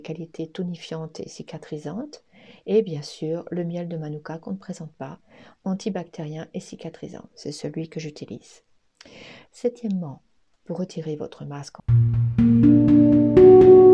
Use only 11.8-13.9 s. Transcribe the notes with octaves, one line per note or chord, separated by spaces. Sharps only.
A#2
A#2
A#3
D4
D4
D4
F#4
F#4